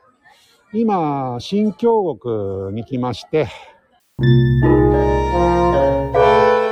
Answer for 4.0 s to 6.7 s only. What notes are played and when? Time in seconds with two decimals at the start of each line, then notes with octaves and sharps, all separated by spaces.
4.19 C2 A#2 A6
4.63 G#3 D#4 F4 A#4
4.94 A#4 D5
5.32 F3
5.73 C#3 C5 C#5 D#5
6.14 A3 G#4 B4 D5 F5 G5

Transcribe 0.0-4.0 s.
今、新京極に来まして、